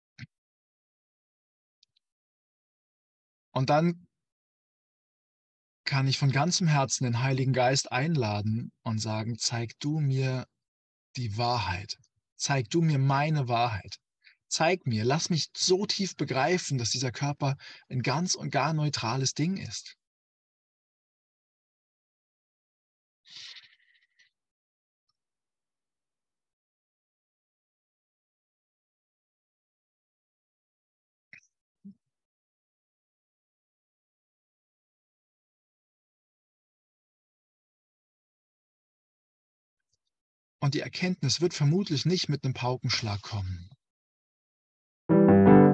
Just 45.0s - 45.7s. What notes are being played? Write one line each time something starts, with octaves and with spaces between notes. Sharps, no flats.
E3 G3
G2
D3 G3 B3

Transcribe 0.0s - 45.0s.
Und dann kann ich von ganzem Herzen den Heiligen Geist einladen und sagen, zeig du mir die Wahrheit. Zeig du mir meine Wahrheit. Zeig mir, lass mich so tief begreifen, dass dieser Körper ein ganz und gar neutrales Ding ist. Und die Erkenntnis wird vermutlich nicht mit einem Paukenschlag kommen.